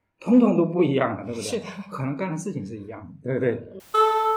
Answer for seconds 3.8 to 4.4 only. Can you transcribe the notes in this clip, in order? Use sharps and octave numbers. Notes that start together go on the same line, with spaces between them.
A4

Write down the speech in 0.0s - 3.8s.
通通都不一样的，对不对？是的，可能干的事情是一样的，对不对？